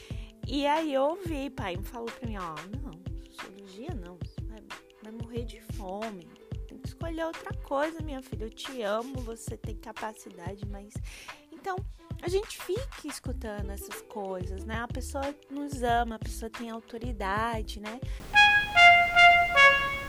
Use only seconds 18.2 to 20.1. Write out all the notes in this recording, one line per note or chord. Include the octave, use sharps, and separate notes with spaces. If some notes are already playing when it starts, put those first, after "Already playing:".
G#5
F5
F5
C#5